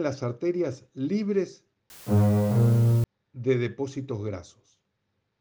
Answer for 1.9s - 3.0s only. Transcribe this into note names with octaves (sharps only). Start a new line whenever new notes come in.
G#2
A#2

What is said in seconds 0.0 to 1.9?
las arterias libres